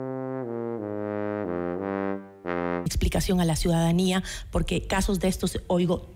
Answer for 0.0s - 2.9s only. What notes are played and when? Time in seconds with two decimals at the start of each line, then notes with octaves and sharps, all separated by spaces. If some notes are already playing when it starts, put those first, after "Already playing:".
Already playing: C3
0.45 A#2
0.78 G#2
1.45 F2
1.78 G2
2.44 F2